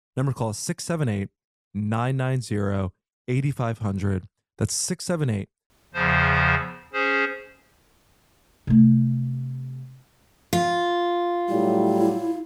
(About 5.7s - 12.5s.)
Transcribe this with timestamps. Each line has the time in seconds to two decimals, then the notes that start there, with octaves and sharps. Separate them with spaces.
5.94 E2 C#3 F3 C5
6.93 C#4 G#4 C5
8.67 C3 A3
10.53 F4
11.49 A2 F#3 G3 E4